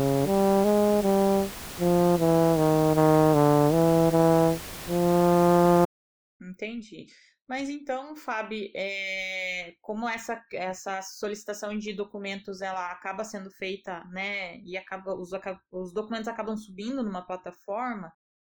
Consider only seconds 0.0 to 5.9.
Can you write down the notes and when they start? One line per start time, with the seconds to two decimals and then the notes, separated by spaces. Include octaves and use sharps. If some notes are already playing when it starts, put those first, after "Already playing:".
Already playing: C#3
0.26 G3
0.64 G#3
1.03 G3
1.80 F3
2.19 E3
2.57 D#3
2.96 D#3
3.34 D3
3.73 E3
4.12 E3
4.88 F3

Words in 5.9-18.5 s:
Entendi. Mas então, Fábio, é, como essa, essa solicitação de documentos ela acaba sendo feita, né, e acaba os, os documentos acabam subindo numa plataforma,